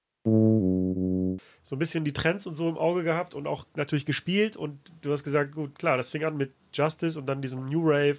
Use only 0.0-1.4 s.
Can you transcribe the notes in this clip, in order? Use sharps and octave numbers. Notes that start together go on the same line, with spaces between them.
A2
F#2
F#2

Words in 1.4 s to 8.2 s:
so ein bisschen die Trends und so im Auge gehabt und auch natürlich gespielt und du hast gesagt, gut, klar, das fing an mit Justice und dann diesem New Rave